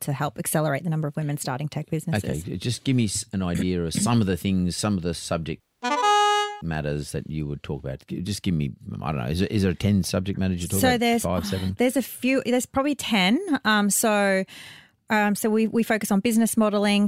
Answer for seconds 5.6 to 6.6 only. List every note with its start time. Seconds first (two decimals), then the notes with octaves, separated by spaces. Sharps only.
5.84 B3
5.90 D4
5.96 B4
6.02 G#4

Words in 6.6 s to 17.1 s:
matters that you would talk about. Just give me, I don't know, is there, is there ten subject matters you talk so about? there's five, seven. There's a few. There's probably ten. Um, so. Um, so we, we focus on business modeling.